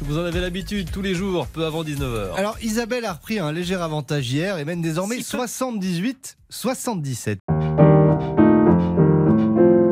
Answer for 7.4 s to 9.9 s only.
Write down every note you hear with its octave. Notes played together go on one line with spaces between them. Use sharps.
D#2
D#3 G3 D4 G4
C2
A#2 A3 D#4
F2
D#3 G3
A2
F3 C4 F4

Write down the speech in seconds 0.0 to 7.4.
Vous en avez l'habitude tous les jours, peu avant 19h. Alors Isabelle a repris un léger avantage hier et mène désormais Si peu. 78 77.